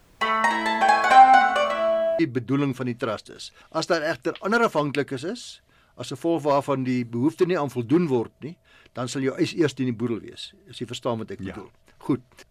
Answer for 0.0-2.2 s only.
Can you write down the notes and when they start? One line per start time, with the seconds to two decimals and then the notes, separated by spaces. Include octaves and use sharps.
0.21 A3 B5
0.44 A#5
0.51 E4
0.66 A5
0.81 A3 G5
0.89 G#5
1.04 F#5
1.10 C4 G5
1.34 F#5
1.41 A3
1.56 D5
1.70 E4